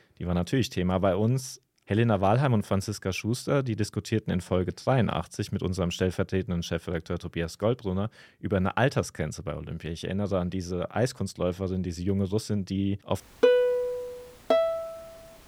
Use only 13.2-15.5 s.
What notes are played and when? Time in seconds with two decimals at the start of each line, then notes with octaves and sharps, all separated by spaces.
13.43 B4
14.50 E5